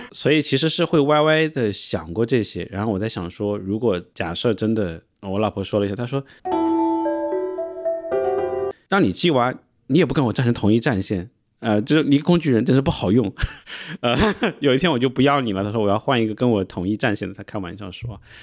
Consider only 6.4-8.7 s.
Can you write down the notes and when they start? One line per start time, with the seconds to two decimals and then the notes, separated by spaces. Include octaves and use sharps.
6.45 F#4
6.51 E4 A5
6.79 A5
7.05 D5
7.32 F#4
7.58 E5
7.85 E5
8.11 G4 C5
8.24 F#4
8.38 F#4 G4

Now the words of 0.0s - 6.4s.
所以其实是会歪歪的想过这些，然后我在想说，如果假设真的，我老婆说了一下，她说